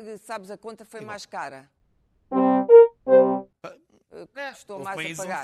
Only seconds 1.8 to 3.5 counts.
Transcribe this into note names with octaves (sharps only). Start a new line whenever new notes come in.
C3 G3 C4
A#4
C3 G3 C4 C5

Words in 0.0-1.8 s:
sabes, a conta foi mais cara.